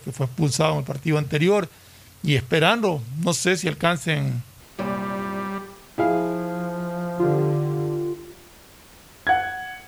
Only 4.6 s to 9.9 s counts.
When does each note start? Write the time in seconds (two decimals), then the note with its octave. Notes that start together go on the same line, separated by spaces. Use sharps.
4.79 C2 F#2 A#2 G3
5.98 F3 E4 G#4 F5
7.19 D3 F4 G4
9.27 F#5 G#6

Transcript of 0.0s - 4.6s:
que fue expulsado en el partido anterior, y esperando, no sé si alcancen